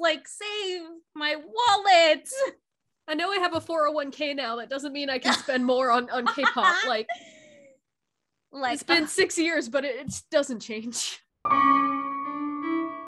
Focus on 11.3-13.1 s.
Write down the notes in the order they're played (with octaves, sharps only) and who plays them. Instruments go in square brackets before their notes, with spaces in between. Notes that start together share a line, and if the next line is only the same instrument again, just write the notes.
[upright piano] D6
[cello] C#4 [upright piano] C#6
[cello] D4
E4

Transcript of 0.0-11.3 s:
Like, save my wallet. I know I have a 401k now. That doesn't mean I can spend more on, on K-pop. Like, Like it's been ugh, six years, but it, it doesn't change.